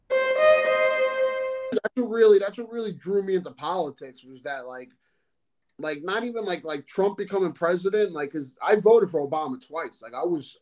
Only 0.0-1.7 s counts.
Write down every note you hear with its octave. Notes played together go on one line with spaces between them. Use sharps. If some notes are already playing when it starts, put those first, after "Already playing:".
C5
D#5
C5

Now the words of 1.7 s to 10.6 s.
that's what really that's what really drew me into politics was that like, like not even like like Trump becoming president. Like, because I voted for Obama twice. Like, I was